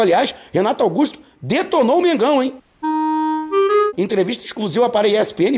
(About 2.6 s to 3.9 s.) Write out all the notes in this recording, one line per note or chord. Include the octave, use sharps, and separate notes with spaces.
D#4
G4
G#4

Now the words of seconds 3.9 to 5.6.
Entrevista exclusiva para a ESPN.